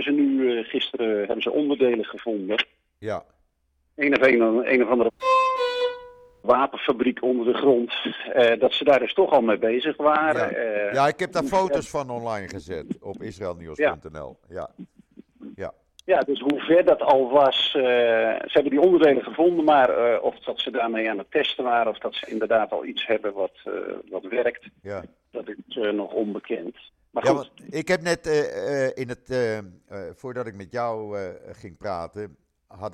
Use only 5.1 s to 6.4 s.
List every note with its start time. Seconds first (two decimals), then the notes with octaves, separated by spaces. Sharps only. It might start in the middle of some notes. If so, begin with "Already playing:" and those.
5.22 C5
5.57 B4